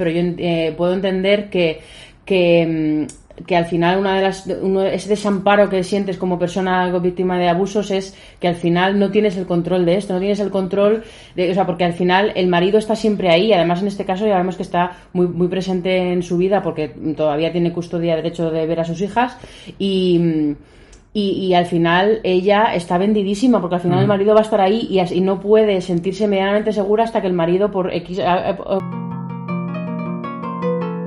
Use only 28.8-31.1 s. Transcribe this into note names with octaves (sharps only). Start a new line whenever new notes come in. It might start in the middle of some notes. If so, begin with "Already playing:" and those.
Already playing: C3 F3 C#5
A#3
C3
A#3
F3 D5
C#4
D#5
A#3
D5
F3
C#4 C#5
A#3 C5
F3 B4
C#4 A4